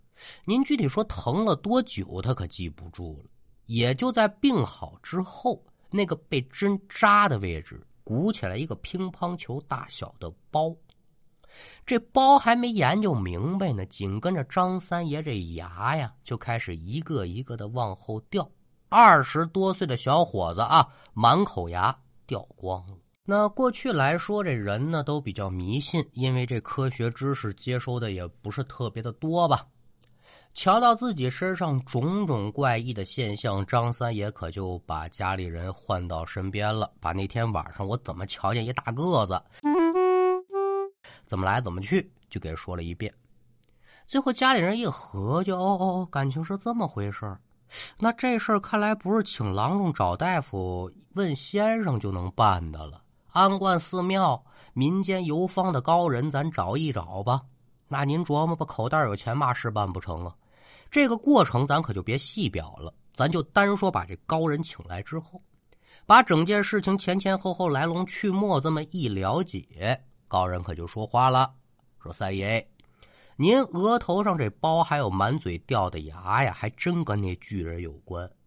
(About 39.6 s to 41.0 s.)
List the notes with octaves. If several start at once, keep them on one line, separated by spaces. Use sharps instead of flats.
D4
F#4
E4
F#4
G4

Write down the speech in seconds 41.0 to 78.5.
怎么来怎么去，就给说了一遍。最后家里人一合计，哦哦，感情是这么回事那这事儿看来不是请郎中找大夫问先生就能办的了。安观寺庙，民间游方的高人，咱找一找吧。那您琢磨吧，口袋有钱，嘛事办不成啊？这个过程咱可就别细表了，咱就单说把这高人请来之后，把整件事情前前后后来龙去脉这么一了解，高人可就说话了，说三爷，您额头上这包还有满嘴掉的牙呀，还真跟那巨人有关